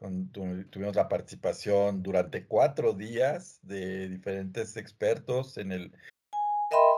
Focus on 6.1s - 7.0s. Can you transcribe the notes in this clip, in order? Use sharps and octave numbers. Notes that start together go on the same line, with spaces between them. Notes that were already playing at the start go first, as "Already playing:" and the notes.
G#5
A#4 D#5 E5 G5 B5 C6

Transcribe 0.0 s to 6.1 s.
tuvimos la participación durante cuatro días de diferentes expertos en el,